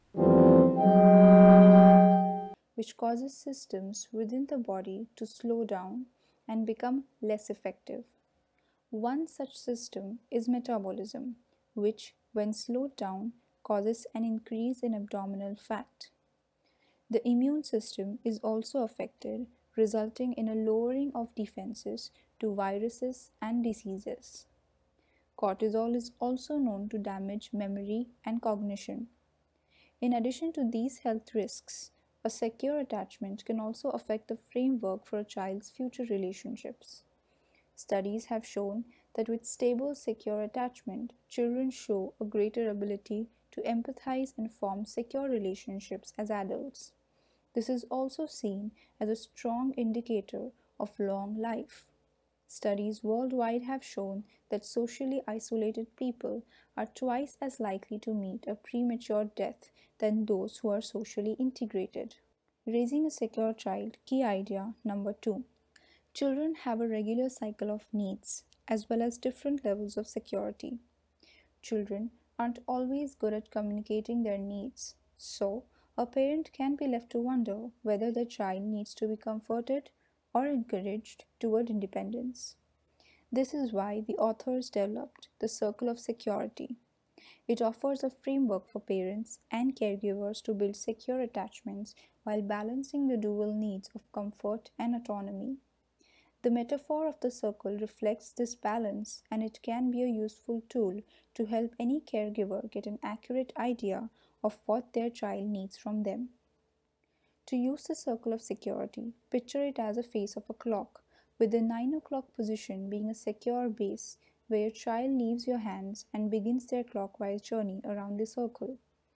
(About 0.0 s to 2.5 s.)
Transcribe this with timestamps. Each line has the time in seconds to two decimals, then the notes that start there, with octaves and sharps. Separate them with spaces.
0.18 F2 E3 F3 G3 B3 C4
0.78 F#3 G3 G#4 D#5 G5